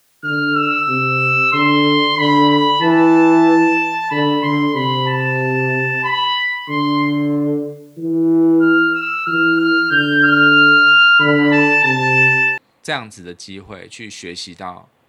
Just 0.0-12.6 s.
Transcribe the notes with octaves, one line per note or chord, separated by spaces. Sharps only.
D3 F6
E6
C3
D3 C6
D3 B5
B5
E3 A5
D3 B5
D3 C6
C3 B5
A5
B5
D3 C6
E3
F6
E6
E3 F6
F6
D3 G6
F6
D3 B5
A5
C3 A5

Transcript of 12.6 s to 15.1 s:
这样子的机会去学习到，